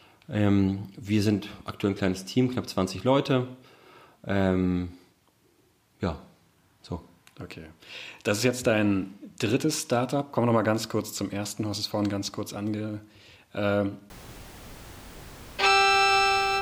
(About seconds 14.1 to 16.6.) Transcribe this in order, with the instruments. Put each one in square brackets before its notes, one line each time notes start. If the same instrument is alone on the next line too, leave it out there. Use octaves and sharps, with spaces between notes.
[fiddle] G4 E6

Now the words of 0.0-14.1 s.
Ähm, wir sind aktuell ein kleines Team, knapp 20 Leute. Ähm, ja, so. Okay. Das ist jetzt dein drittes Startup. Kommen wir nochmal ganz kurz zum ersten. Du hast es vorhin ganz kurz ange, äh,